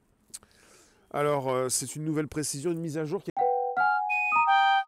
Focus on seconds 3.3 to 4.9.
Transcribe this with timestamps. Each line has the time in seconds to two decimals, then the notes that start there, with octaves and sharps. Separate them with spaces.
3.37 B4 F#5 G5
3.77 F#5 G#5 F6
4.10 D#7
4.32 A#5 D#6
4.47 G5